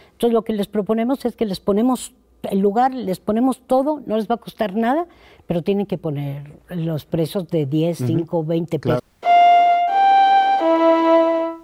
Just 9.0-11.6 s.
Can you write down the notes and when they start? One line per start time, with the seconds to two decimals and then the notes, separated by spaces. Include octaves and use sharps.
9.25 F5
9.90 G5
10.63 E4 E5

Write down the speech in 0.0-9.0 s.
Entonces, lo que les proponemos es que les ponemos el lugar, les ponemos todo, no les va a costar nada, pero tienen que poner los precios de 10, 5, 20 claro.